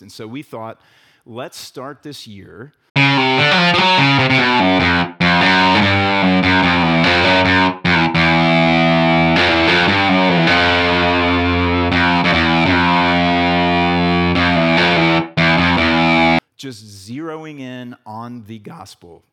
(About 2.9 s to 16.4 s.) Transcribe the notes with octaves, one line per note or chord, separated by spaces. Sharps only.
C#3
C3
D3
F#3
F3
F3
F#3
C#3
C3
C3
B2
F#2
F2
F2
F#2
G#2
G2
F#2
F#2
F2
E2
F2
F#2
F#2
F2
E2
E2
F2
E2
F2
G2
F#2
F2
E2
F2
F2
F2
E2
F#2
F2
F2
E2
F2
E2
E2
F2
E2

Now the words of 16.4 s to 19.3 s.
just zeroing in on the gospel.